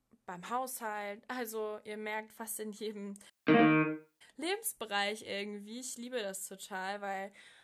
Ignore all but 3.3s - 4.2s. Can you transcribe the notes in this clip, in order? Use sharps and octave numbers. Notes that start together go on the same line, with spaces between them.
D#3
A#3
D#3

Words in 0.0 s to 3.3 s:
beim Haushalt. Also ihr merkt fast in jedem